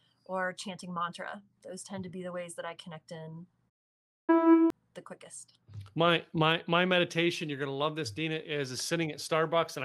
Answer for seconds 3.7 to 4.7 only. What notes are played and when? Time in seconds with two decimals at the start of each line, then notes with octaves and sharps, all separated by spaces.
4.29 E4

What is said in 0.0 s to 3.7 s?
or chanting mantra. Those tend to be the ways that I connect in